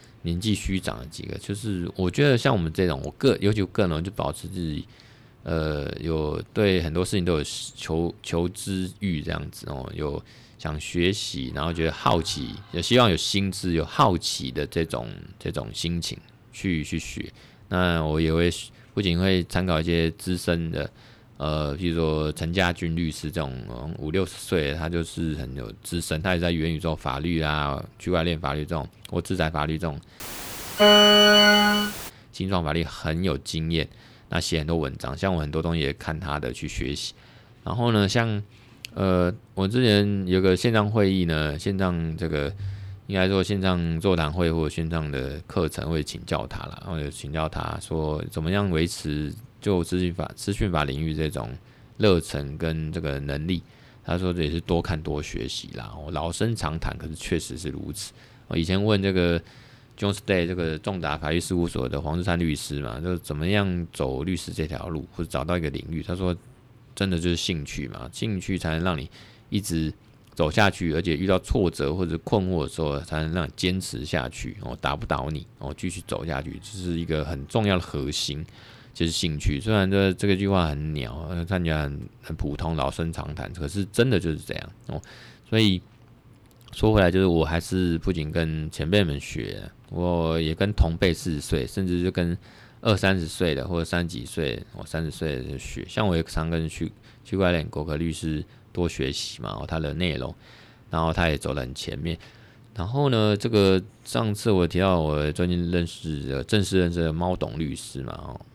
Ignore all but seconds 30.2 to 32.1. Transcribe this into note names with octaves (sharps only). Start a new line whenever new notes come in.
G#3 F#6